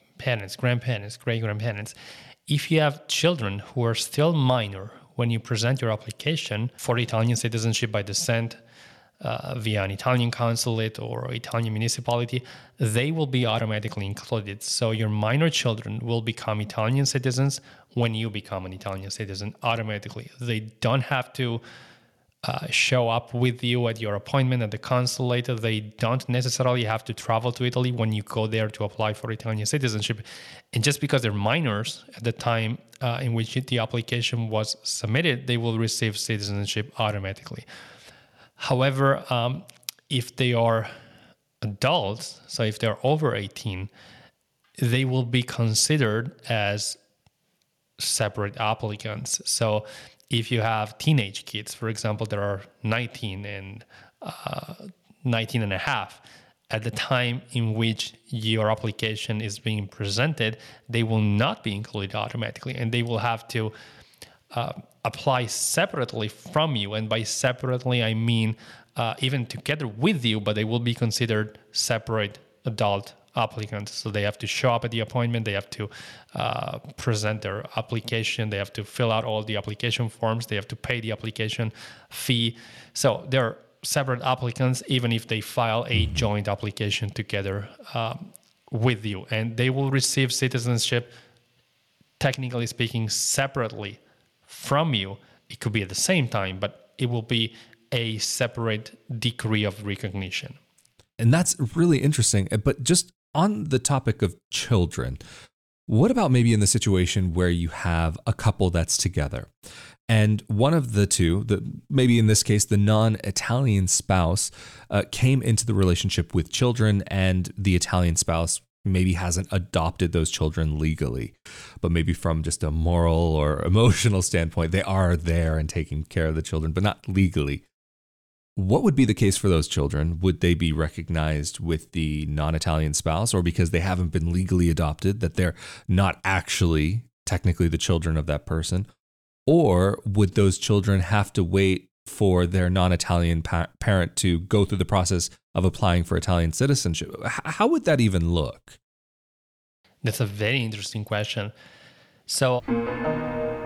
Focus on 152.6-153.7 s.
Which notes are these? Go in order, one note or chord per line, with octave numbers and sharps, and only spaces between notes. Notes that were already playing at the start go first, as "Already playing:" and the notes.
A#2 A#3
B2 B3
D#3 D#4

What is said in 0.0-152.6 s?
parents, grandparents, great grandparents, if you have children who are still minor when you present your application for Italian citizenship by descent, uh, via an Italian consulate or Italian municipality, they will be automatically included. So your minor children will become Italian citizens when you become an Italian citizen automatically. They don't have to uh, show up with you at your appointment at the consulate. They don't necessarily have to travel to Italy when you go there to apply for Italian citizenship. And just because they're minors at the time uh, in which the application was submitted, they will receive citizenship automatically. However, um, if they are adults, so if they're over 18, they will be considered as separate applicants. So if you have teenage kids, for example, that are 19 and uh, 19 and a half, at the time in which your application is being presented, they will not be included automatically and they will have to uh, apply separately from you. And by separately, I mean uh, even together with you, but they will be considered separate adult applicants. So they have to show up at the appointment, they have to uh, present their application, they have to fill out all the application forms, they have to pay the application fee. So they're separate applicants, even if they file a joint application together um, with you. And they will receive citizenship, technically speaking, separately from you. It could be at the same time, but it will be a separate degree of recognition. And that's really interesting. But just on the topic of children, what about maybe in the situation where you have a couple that's together and one of the two, the, maybe in this case, the non Italian spouse, uh, came into the relationship with children, and the Italian spouse maybe hasn't adopted those children legally, but maybe from just a moral or emotional standpoint, they are there and taking care of the children, but not legally. What would be the case for those children? Would they be recognized with the non Italian spouse, or because they haven't been legally adopted, that they're not actually technically the children of that person? Or would those children have to wait for their non Italian pa- parent to go through the process of applying for Italian citizenship? H- how would that even look? That's a very interesting question. So